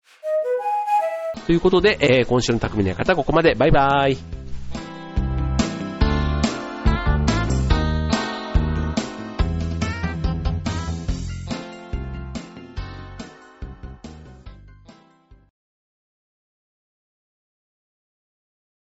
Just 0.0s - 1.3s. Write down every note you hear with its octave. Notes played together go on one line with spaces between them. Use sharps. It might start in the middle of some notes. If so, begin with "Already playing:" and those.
D#5
B4
G#5
G#5
E5